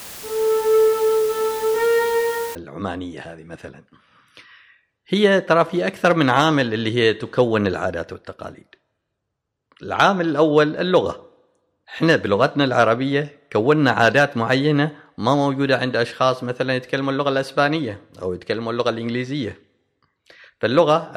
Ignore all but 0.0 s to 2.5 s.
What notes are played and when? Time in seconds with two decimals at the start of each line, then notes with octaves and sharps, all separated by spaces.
0.26 A4
1.28 A4
1.77 A#4